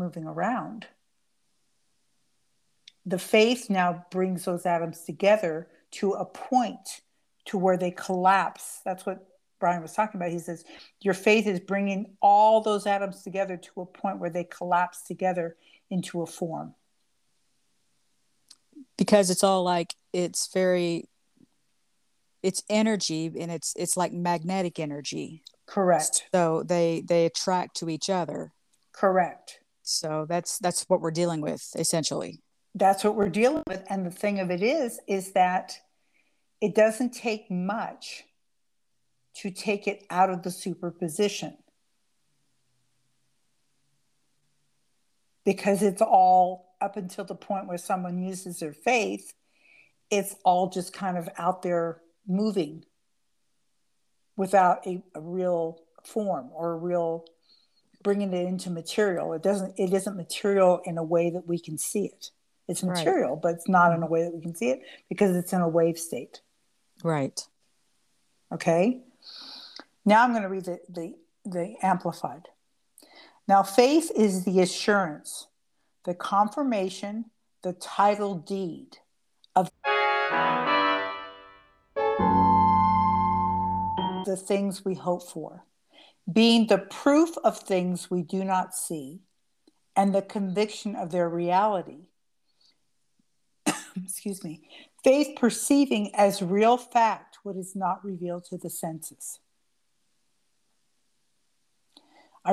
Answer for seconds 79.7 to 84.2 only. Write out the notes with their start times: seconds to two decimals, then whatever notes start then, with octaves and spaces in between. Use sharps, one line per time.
79.85 F#4 G#4 C#5 D#5 F5 G#5
80.30 D#3 E3 F#3 B3
80.65 G2 D5 E5
81.96 A4 C#5 G#5
82.19 F1 F#2 F#3 A3 C#4 B4 A5 C6
83.97 F#3 A#5 G7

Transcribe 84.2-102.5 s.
the things we hope for, being the proof of things we do not see and the conviction of their reality. Excuse me. Faith perceiving as real fact what is not revealed to the senses. I